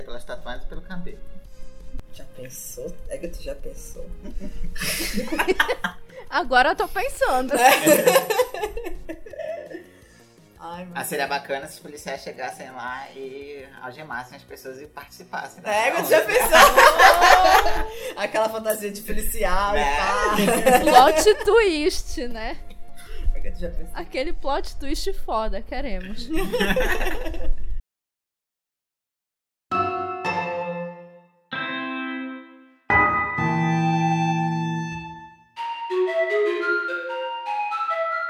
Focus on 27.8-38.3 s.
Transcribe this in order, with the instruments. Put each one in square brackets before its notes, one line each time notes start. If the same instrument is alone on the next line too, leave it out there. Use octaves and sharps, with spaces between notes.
[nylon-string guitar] F4 F#4 [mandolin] E6
[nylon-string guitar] F3 [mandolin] C5 A5
[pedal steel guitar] C4 E4 C5
[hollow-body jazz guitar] G#5 B5 [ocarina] D#6 [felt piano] B6
[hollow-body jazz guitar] A#2 E3 [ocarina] G5 [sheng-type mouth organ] A5
[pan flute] A#5
F#4
E5
G#4
F4
F6
C5
A#5
G#5
E6
E5
F6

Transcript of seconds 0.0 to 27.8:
pelas tatuagens e pelo cabelo. Já pensou? É que tu já pensou. Agora eu tô pensando. Ai, meu Ah, seria bacana se os policiais chegassem lá e algemassem as pessoas e participassem. da É, já pensou. Aquela fantasia de policial Né? e Plot twist, né? Já pensou. Aquele plot twist foda, queremos.